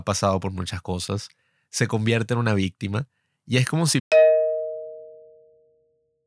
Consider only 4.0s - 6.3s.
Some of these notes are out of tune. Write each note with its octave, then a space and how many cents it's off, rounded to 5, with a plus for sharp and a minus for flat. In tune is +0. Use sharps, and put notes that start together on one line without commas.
A#4 +0 D#5 +20